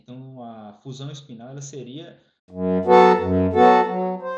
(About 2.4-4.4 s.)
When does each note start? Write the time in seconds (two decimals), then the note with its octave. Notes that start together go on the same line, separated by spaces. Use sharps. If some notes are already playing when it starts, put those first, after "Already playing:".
2.51 F#2
2.85 F#3 B3 F#4 A4
3.19 F#2
3.53 F#3 B3 F#4 A4
3.88 F#3
4.22 C5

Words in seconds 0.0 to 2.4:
Então, a fusão espinal ela seria